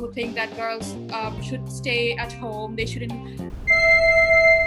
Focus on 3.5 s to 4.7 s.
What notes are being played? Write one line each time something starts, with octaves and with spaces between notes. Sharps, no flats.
E5 C7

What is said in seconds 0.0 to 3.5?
who think that girls um, should stay at home they shouldn't